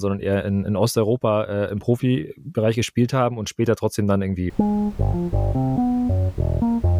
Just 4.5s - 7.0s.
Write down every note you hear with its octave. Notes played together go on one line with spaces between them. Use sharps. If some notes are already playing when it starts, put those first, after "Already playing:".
G#3
G1
F3
G1
C3
B3
F#2
E1
A#3
F2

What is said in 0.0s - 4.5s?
sondern eher in, in Osteuropa äh, im Profibereich gespielt haben und später trotzdem dann irgendwie